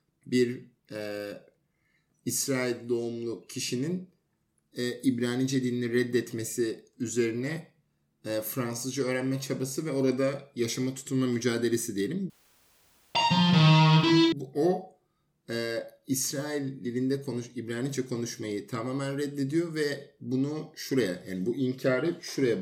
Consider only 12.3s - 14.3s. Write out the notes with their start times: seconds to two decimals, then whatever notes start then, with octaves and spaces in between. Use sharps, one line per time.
13.16 A#5
13.31 F3
13.53 D#3
14.04 E4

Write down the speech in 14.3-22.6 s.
Bu, o e, İsrail dilinde konuş, İbranice konuşmayı tamamen reddediyor ve bunu şuraya yani bu inkarı şuraya